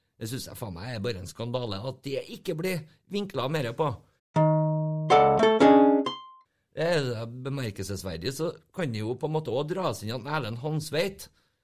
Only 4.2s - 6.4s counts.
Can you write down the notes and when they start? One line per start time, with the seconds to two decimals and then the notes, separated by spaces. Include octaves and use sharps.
4.36 D#3
5.10 C#2 A4 D5 F#5 C6
5.39 A3 A4
5.60 C#4 D4 G#4 D#5
6.06 C6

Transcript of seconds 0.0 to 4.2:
det syns jeg faen meg er bare en skandale. At det ikke blir vinkla mer på.